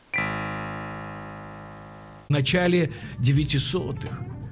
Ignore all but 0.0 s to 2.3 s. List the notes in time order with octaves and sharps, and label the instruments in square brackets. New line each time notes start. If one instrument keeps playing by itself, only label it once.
[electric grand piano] G#1 B6 D7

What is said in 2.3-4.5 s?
начале 900-х.